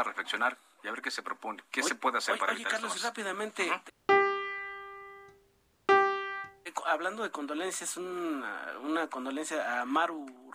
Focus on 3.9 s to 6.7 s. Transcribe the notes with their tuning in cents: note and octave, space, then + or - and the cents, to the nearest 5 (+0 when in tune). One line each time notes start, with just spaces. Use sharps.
G4 +15
G4 +0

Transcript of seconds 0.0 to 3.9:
reflexionar y a ver qué se propone, qué se puede hacer para Oye, Carlos, rápidamente,